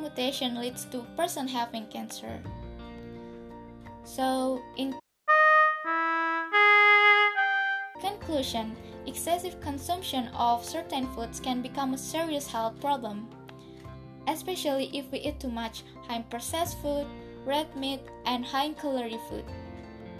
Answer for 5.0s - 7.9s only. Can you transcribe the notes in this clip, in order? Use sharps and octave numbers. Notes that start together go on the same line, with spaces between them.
D#5
E4
G#4
G5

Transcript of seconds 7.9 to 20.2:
conclusion, excessive consumption of certain foods can become a serious health problem, especially if we eat too much high processed food, red meat, and high calorie food.